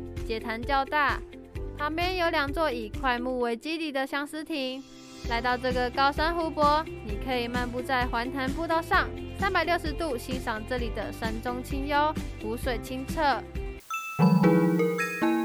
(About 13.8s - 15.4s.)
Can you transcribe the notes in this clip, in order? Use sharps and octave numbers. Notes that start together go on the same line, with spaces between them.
E6 E7
D#3 F3 F#3 G#3 B5
F3 D#4 E4 G#4 B4
A#4
E6 G#6 A#6 D#7
A#3 E4 G#5